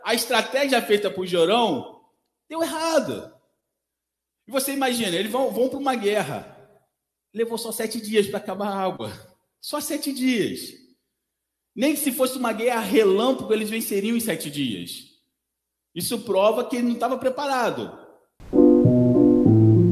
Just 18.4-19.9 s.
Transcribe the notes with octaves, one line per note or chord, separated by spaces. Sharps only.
B3 D4 F4
B2
B3 D4 F4
A2
F3